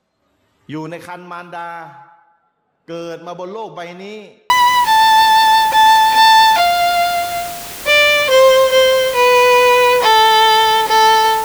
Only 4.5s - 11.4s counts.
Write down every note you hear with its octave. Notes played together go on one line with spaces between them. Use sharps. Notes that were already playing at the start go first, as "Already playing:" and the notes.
Already playing: B5
A5
A5
A5
F5
D5
C5
C5
B4
A4
A4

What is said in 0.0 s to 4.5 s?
อยู่ในคันมารดาเกิดมาบนโลกใบนี้